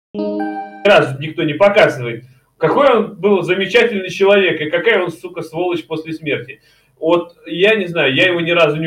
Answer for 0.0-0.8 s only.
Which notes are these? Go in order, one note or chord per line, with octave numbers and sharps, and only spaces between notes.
G#3 D#4
G5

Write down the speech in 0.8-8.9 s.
разу никто не показывает. Какой он был замечательный человек, и какая он, сука, сволочь после смерти. Вот я не знаю, я его ни разу не